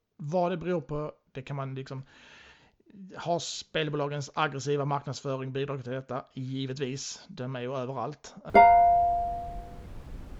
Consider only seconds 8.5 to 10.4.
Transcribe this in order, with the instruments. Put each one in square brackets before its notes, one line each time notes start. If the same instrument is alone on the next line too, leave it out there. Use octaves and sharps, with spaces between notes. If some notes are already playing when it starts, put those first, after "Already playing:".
[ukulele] B4 F5 A#5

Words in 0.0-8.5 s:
vad det beror på, det kan man liksom... Har spelbolagens aggressiva marknadsföring bidragit till detta? Givetvis, de är ju överallt.